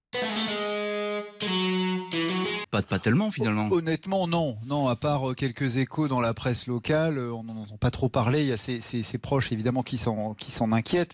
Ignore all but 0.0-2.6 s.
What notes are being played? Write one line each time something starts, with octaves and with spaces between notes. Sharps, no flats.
B3
A3
G#3
A3
G#3
G#3
F#3
E3
F#3
G#3